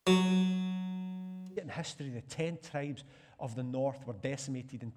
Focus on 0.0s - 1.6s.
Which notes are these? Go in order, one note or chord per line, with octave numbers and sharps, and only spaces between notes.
F#3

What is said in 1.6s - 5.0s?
it in history, the 10 tribes of the north were decimated and